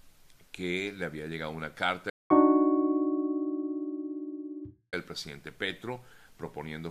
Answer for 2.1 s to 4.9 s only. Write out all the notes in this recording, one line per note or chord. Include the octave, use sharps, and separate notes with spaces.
D4 D#4 F#4 C#6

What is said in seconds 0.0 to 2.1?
que le había llegado una carta